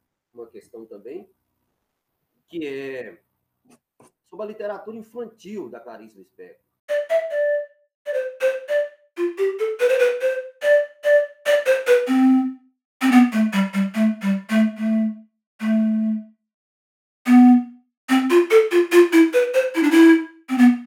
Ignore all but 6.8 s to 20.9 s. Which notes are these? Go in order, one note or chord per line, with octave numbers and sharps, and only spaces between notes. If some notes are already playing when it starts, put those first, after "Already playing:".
D5
E5
D5
D5
C5
C5
D5
F4
G4
A4
B4
C5
B4
C5
D5
D5
D5
C5
B4
C4
C4
B3
A3
G3
G3
A3
G3
A3
A3
A3
B3
C4
F4
A4
F4
F4
E4
B4
C5
E4
D4
E4
C4
B3